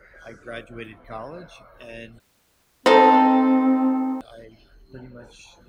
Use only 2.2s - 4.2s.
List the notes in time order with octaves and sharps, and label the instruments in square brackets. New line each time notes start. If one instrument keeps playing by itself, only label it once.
[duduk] C4 [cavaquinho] D#4 A4 [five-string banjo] C5